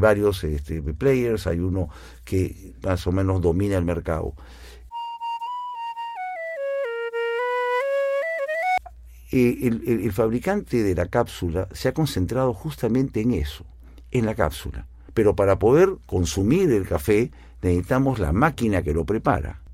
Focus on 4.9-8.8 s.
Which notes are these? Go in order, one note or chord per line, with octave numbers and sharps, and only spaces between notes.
A#5
A#5
A#5
B5
A#5
A#5
F#5
E5
C#5
A#4
A#4
B4
C#5
E5
C#5
D#5
E5
F#5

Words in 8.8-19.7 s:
el, el, fabricante de la cápsula se ha concentrado justamente en eso, en la cápsula. Pero para poder consumir el café necesitamos la máquina que lo prepara